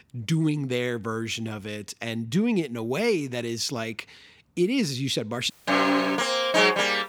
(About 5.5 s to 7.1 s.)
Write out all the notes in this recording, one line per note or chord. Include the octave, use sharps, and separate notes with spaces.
F#2 C3
A#3 C4
F#3 G#3 D#4
G3 A#3